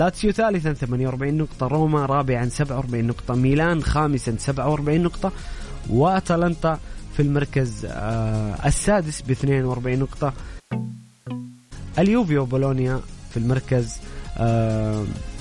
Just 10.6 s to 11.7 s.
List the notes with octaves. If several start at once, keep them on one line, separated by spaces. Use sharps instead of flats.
B2 F#3 A3
B2 B3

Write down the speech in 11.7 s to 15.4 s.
اليوفي وبولونيا في المركز آه